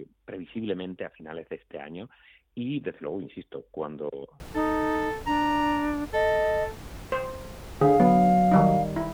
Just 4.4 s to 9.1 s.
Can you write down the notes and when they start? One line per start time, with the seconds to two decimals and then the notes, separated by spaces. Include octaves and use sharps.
4.54 D#4 A4
5.27 D4 A#5
6.13 A4 D#5
7.12 C5
7.81 D3 G#4 F5
8.00 F#3 B3
8.51 D#3 G3 D#4
8.96 E4